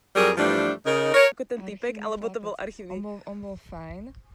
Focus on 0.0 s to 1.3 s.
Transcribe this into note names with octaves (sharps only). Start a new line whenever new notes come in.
F2 F#3 G3 G#4 A#4
G2 E3 F3 G3 A3 D4
C#3 D#4 A#4
A#4 C#5